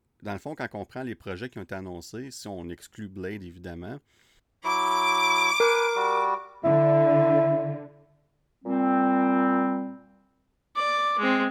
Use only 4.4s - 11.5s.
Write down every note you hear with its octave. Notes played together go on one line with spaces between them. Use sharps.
F#3 E4 D6
A#4 B4 G#5
G3 F#4
D3 E4
A#2 G3 C4
D5 D6
G#3 C4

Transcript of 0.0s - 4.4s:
dans le fond, quand on prend les projets qui ont été annoncés, si on exclut Blade, évidemment,